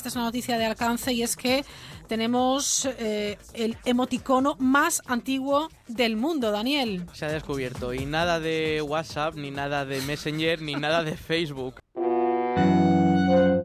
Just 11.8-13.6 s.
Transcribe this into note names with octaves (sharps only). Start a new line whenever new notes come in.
B2 F4
F#2 E3 F#5
F3 C5